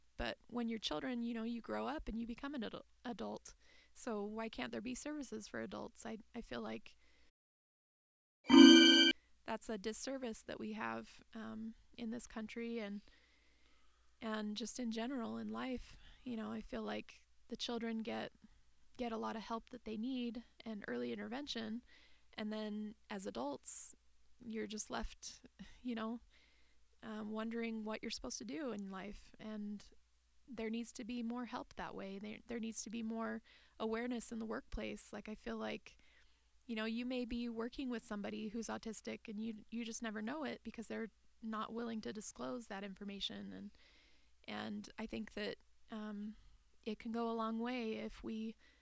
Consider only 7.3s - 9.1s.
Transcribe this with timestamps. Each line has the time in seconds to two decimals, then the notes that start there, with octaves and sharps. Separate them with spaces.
8.50 B3 C#4 E4 F#6 G6 D7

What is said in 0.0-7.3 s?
but when you're children, you know, you grow up and you become an adu- adult. So why can't there be services for adults? I I feel like